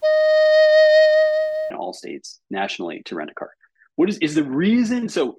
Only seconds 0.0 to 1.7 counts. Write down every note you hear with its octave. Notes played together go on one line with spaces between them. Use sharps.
D#5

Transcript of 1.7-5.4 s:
in all states nationally to rent a car. What is is the reason? So